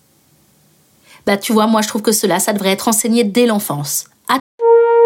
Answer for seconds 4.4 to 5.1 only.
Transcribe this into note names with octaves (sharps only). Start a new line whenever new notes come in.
A#4